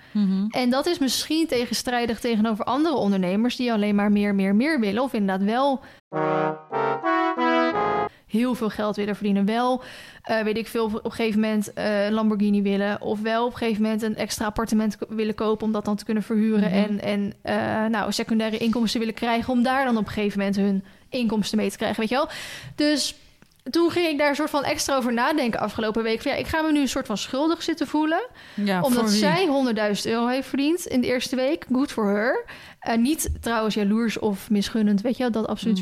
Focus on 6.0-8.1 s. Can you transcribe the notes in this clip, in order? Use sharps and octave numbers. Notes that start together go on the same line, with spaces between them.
D#3 F#3
C#3 A3 C4 G4 A4 A#4
E4 F#4
B3 E4
A1 D2 A#2 F3 G#4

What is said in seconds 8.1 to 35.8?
heel veel geld willen verdienen. Wel, eh, weet ik veel, op een gegeven moment eh, een Lamborghini willen. Of wel op een gegeven moment een extra appartement willen kopen om dat dan te kunnen verhuren. Mhm. En, en eh, nou, secundaire inkomsten willen krijgen om daar dan op een gegeven moment hun inkomsten mee te krijgen. Weet je wel? Dus toen ging ik daar een soort van extra over nadenken afgelopen week. Van, ja, ik ga me nu een soort van schuldig zitten voelen Ja, omdat voor zij 100.000 euro heeft verdiend in de eerste week. Good for her. Eh, niet trouwens jaloers of misgunnend, weet je wel, dat absoluut Mm.